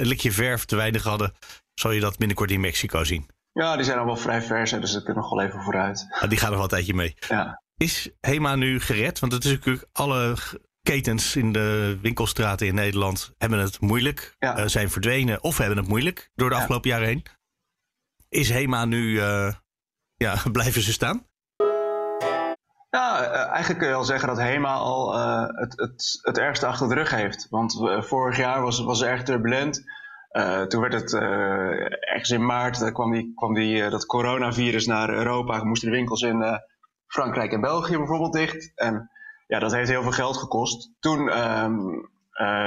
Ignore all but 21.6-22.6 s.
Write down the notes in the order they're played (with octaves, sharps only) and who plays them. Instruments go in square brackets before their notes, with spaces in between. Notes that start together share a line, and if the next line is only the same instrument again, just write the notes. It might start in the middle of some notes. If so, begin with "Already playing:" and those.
Already playing: [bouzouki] G#3 E4 G#4
E3 G3 C4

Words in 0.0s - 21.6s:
een likje verf te weinig hadden, zal je dat binnenkort in Mexico zien. Ja, die zijn al wel vrij vers, dus dat kunnen nog wel even vooruit. Ah, die gaan nog wel een tijdje mee. Ja. Is HEMA nu gered? Want het is natuurlijk alle ketens in de winkelstraten in Nederland hebben het moeilijk. Ja. Uh, zijn verdwenen of hebben het moeilijk door de afgelopen jaren heen. Is HEMA nu, uh, ja, blijven ze staan?